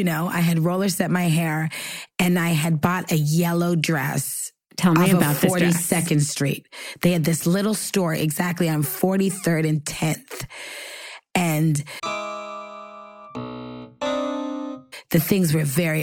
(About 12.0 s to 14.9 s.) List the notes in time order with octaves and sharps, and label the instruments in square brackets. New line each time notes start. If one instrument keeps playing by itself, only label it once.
[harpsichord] G#3 E4 [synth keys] D6
[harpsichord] B1
[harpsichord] C4 D#4 [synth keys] D4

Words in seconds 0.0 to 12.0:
know, I had roller set my hair and I had bought a yellow dress. Tell me about 42nd Street. They had this little store exactly on 43rd and 10th and